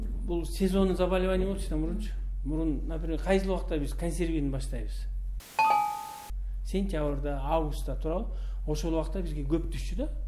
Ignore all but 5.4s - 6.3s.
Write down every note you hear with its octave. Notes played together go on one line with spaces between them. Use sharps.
A5
D#6
G#5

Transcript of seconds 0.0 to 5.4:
бул сезонный заболевание болчу да мурунчу? Мурун например кайсыл убакта биз консервини баштайбыз?